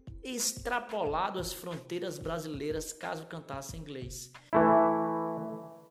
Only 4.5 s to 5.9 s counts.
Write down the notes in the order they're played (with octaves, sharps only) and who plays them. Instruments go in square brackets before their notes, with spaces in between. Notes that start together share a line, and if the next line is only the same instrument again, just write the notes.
[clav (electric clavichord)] E3 A3 E4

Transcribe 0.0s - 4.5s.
extrapolado as fronteiras brasileiras caso cantasse inglês,